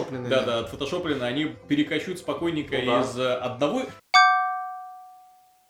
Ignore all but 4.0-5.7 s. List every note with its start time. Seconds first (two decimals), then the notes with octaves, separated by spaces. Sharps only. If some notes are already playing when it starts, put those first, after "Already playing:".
4.14 F#5 D6 G6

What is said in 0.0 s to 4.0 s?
Да, да, отфотошоплены, они перекочуют спокойненько Ну да. из э, одного